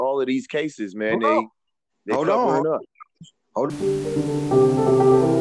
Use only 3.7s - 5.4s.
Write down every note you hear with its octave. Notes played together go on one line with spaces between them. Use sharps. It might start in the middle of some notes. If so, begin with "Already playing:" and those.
Already playing: D3
G3 G4
A#4
D3
A4
C3 G4
A4
C3 G4
G4
A4
E3 A#4